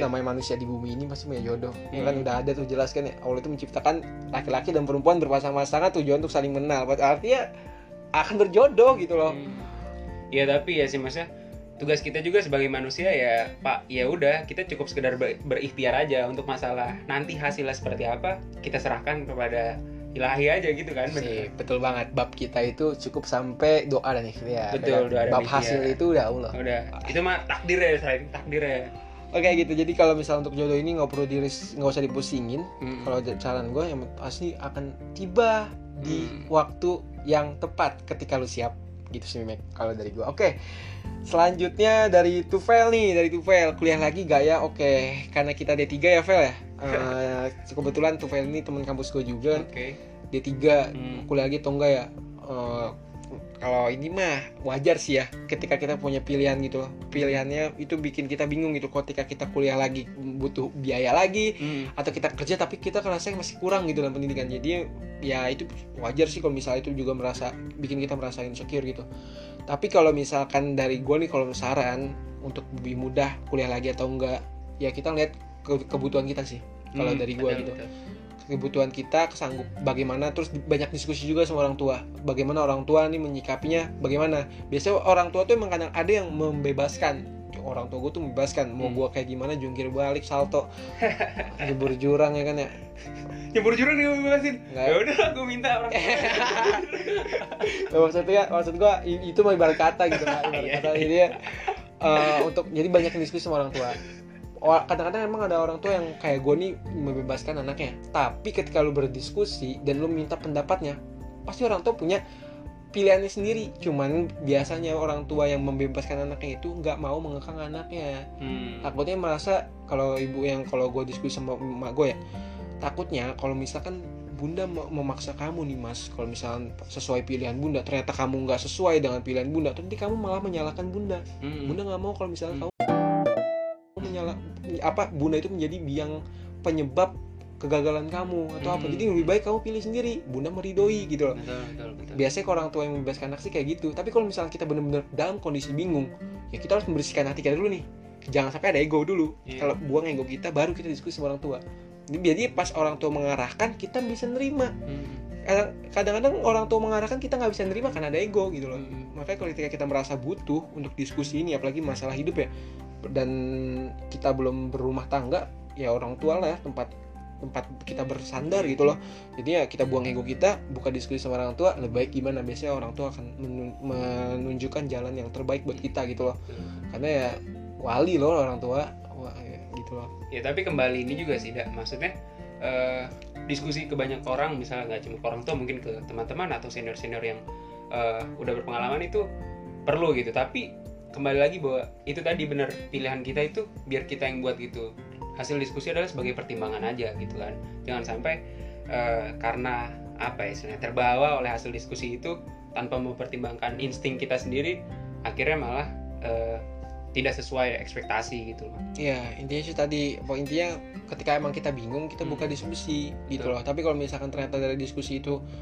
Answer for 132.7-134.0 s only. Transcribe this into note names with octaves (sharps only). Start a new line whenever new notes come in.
F5
E3 G3 D4 G5
D5
E5